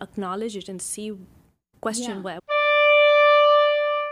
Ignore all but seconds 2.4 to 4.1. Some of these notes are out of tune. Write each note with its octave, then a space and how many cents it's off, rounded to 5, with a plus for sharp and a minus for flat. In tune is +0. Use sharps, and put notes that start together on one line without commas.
D5 +5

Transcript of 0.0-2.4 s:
acknowledge it and see, question Yeah. why,